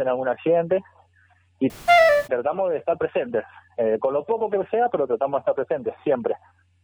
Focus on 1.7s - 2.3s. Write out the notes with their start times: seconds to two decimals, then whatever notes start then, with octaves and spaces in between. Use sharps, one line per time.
1.88 F5
1.98 E5
2.09 D5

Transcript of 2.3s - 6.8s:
tratamos de estar presentes, eh, con lo poco que sea, pero tratamos de estar presentes siempre.